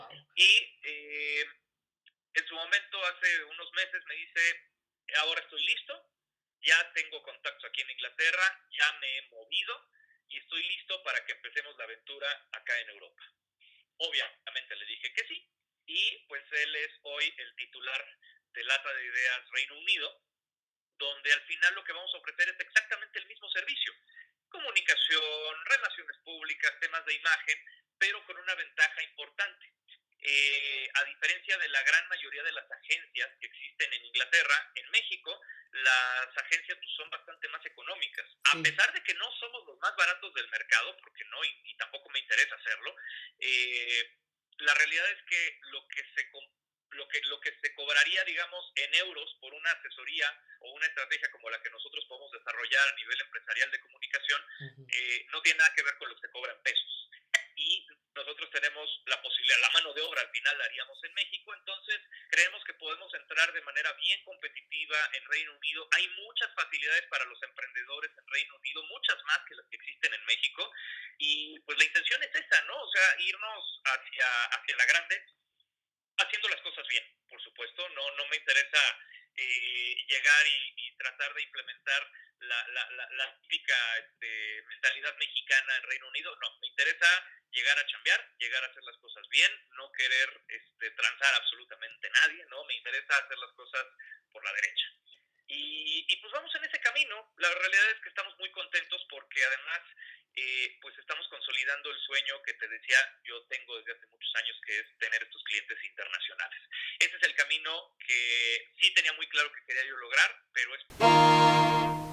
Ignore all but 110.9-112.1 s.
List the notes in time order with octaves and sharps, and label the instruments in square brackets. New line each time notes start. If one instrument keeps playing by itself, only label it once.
[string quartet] D#3 A#3 F4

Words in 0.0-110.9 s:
Y eh, en su momento, hace unos meses, me dice, ahora estoy listo, ya tengo contactos aquí en Inglaterra, ya me he movido, y estoy listo para que empecemos la aventura acá en Europa. Obviamente le dije que sí y pues él es hoy el titular de Lata de Ideas Reino Unido, donde al final lo que vamos a ofrecer es exactamente el mismo servicio. Comunicación, relaciones públicas, temas de imagen, pero con una ventaja importante. Eh, a diferencia de la gran mayoría de las agencias que existen en Inglaterra, en México las agencias pues, son bastante más económicas. A pesar de que no somos los más baratos del mercado, porque no, y, tampoco me interesa hacerlo, eh, la realidad es que lo que se lo que, lo que se cobraría, digamos, en euros por una asesoría o una estrategia como la que nosotros podemos desarrollar a nivel empresarial de comunicación, eh, no tiene nada que ver con lo que se cobra en pesos y nosotros tenemos la posibilidad, la mano de obra al final la haríamos en México, entonces creemos que podemos entrar de manera bien competitiva en Reino Unido. Hay muchas facilidades para los emprendedores en Reino Unido, muchas más que las que existen en México, y pues la intención es esa, ¿no? O sea, irnos hacia, hacia la grande, haciendo las cosas bien, por supuesto, no, no me interesa eh, llegar y, tratar de implementar la, la, la, típica este, mentalidad mexicana en Reino Unido, no, me interesa llegar a chambear, llegar a hacer las cosas bien, no querer este, transar absolutamente nadie, ¿no? Me interesa hacer las cosas por la derecha. Y, y, pues vamos en ese camino. La realidad es que estamos muy contentos porque además eh, pues estamos consolidando el sueño que te decía yo tengo desde hace muchos años, que es tener estos clientes internacionales. Ese es el camino que sí tenía muy claro que quería yo lograr, pero es